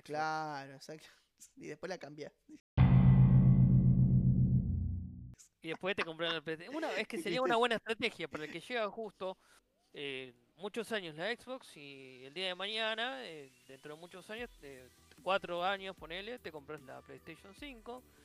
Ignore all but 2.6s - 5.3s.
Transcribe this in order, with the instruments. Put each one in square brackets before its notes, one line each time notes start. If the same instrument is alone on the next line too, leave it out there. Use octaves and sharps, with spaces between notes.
[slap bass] F1 B1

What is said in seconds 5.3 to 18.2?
Y después te compras el PlayStation. Una, es que sería una buena estrategia para el que llega justo eh, muchos años la Xbox y el día de mañana, eh, dentro de muchos años, de cuatro años, ponele, te compras la PlayStation 5